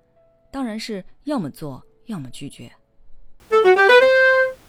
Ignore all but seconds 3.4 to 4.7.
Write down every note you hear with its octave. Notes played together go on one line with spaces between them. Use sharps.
A4
F#4
G4
B4
C5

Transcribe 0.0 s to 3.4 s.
当然是要么做，要么拒绝。